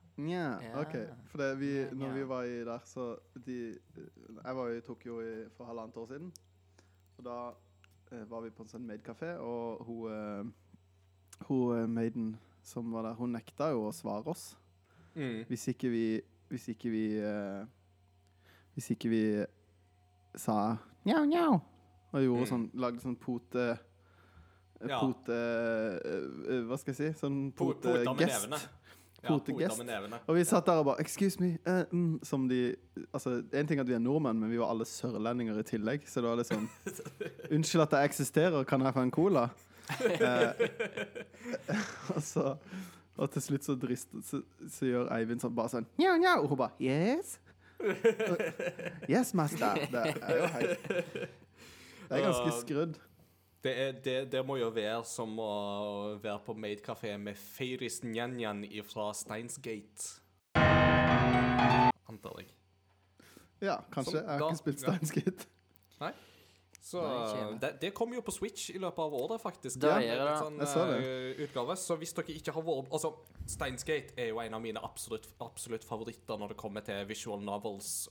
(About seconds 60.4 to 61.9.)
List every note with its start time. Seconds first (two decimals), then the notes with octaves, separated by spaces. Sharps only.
60.55 F#1 E2 D#3
61.07 C#2 B2
61.33 F#5
61.59 C#2 B2 G#5
61.70 A5